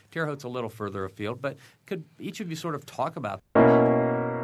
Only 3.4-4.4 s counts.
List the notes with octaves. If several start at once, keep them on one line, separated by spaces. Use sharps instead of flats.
B2 A#3 C#4 E4